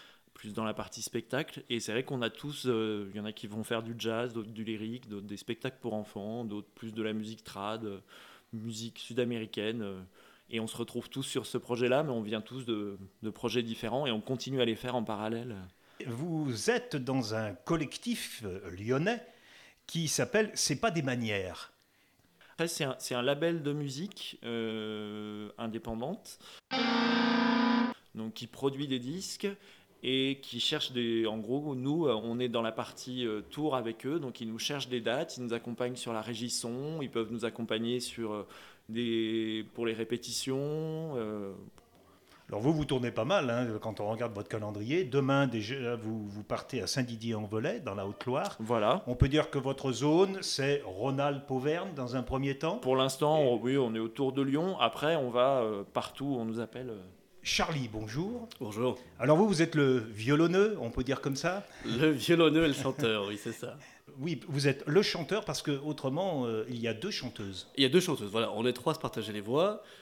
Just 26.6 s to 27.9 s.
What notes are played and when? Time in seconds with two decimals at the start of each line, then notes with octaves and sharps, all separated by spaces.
26.73 A#3 C4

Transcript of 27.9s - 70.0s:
donc qui produit des disques et qui cherche des. En gros, nous, on est dans la partie euh, tour avec eux, donc ils nous cherchent des dates, ils nous accompagnent sur la régie son, ils peuvent nous accompagner sur euh, des pour les répétitions. Euh. Alors vous, vous tournez pas mal hein, quand on regarde votre calendrier. Demain, déjà, vous, vous partez à Saint-Didier-en-Velay, dans la Haute-Loire. Voilà. On peut dire que votre zone, c'est Rhône-Alpes-Auvergne dans un premier temps Pour l'instant, oui, on est autour de Lyon. Après, on va partout où on nous appelle. Charlie, bonjour. Bonjour. Alors vous, vous êtes le violonneux, on peut dire comme ça Le violonneux et le chanteur, oui, c'est ça. Oui, vous êtes le chanteur parce que autrement, euh, il y a deux chanteuses. Il y a deux chanteuses, voilà. On est trois à se partager les voix.